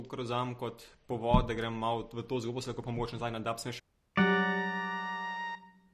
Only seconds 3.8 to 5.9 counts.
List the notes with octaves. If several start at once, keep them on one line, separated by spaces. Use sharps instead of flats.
F#3 G3 D5 F#5 A#5